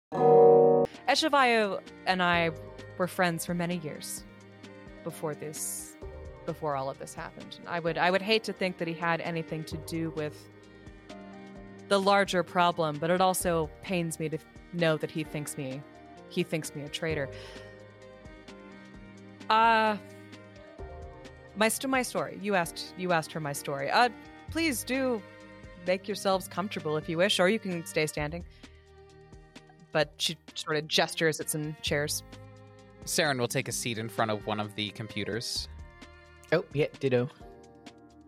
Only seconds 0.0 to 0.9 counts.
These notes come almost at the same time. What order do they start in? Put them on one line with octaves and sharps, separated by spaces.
D#3 F#3 B3 G3